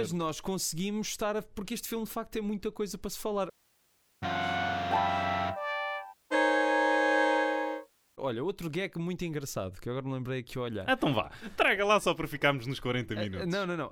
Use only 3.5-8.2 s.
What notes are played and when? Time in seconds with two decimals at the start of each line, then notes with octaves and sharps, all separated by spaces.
4.23 F#2 F4 F#5
4.91 E5 G5 A5 B5
5.56 D5
6.32 D#4 A#4 C5 C#5 G#5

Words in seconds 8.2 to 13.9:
Olha, outro gag muito engraçado que eu agora me lembrei aqui a olhar. Ah, Então vá, traga lá só para ficarmos nos 40 Ah, minutos. Não, não, não.